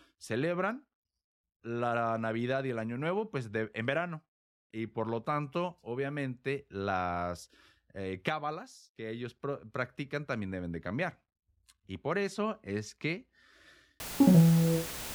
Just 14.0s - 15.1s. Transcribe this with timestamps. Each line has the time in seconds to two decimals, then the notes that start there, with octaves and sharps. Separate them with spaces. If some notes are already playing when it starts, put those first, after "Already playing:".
14.20 C#4
14.27 F#3
14.34 E3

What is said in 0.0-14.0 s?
celebran la Navidad y el Año Nuevo, pues en verano. Y por lo tanto, obviamente, las eh, cábalas que ellos practican también deben de cambiar. Y por eso es que